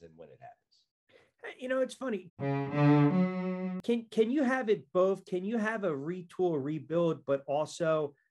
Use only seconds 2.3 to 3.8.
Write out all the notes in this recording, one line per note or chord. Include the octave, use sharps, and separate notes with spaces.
C#3
D3
F#3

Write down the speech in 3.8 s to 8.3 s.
Can can you have it both? Can you have a retool, rebuild, but also